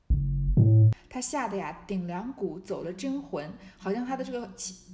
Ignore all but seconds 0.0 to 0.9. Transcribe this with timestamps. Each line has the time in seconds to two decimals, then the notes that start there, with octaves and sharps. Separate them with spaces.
0.10 F#1
0.57 A2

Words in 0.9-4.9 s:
他吓得呀，顶梁骨走了真魂，好像他的这个七